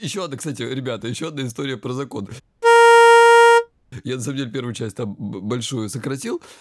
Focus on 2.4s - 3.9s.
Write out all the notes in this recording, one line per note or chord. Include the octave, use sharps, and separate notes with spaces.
A#4